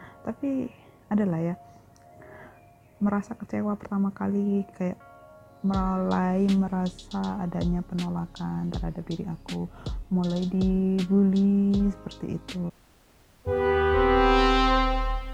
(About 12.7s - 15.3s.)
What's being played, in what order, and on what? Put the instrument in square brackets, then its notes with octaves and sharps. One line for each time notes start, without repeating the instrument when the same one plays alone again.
[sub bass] D#2 [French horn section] B3 G4 B4
[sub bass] D#1 [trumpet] C4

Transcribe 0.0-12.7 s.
Tapi adalah ya merasa kecewa pertama kali kayak mulai merasa adanya penolakan terhadap diri aku mulai dibully seperti itu.